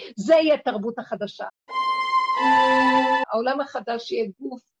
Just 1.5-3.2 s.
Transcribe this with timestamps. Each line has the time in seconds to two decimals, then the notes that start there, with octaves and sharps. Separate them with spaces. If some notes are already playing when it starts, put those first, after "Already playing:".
1.72 C6
2.37 C4 A5 B5